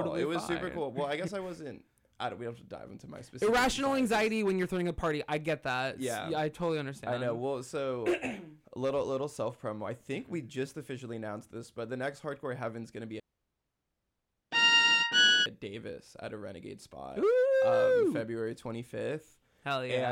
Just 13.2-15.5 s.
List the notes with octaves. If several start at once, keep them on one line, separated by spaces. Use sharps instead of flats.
A#5 F6
F#6 G#6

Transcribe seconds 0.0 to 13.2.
totally It was super cool. Well, I guess I wasn't. I don't. We don't have to dive into my specific. Irrational anxiety when you're throwing a party. I get that. Yeah. I totally understand. I know. Well, so a little little self promo. I think we just officially announced this, but the next Hardcore Heaven's going to be